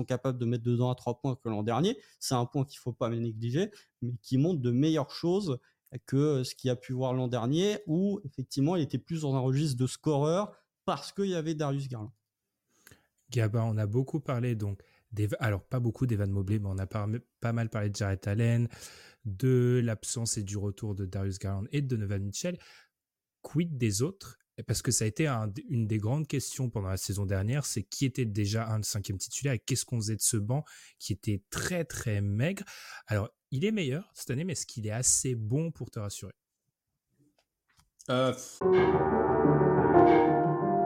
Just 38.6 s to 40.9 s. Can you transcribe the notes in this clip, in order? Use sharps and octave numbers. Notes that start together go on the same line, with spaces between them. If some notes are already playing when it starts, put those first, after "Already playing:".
F#3 F#4
D#2
D#2
A3
D#2
D3
F#3
D#2
D#3 F4
D#3
D#3
D#3
G3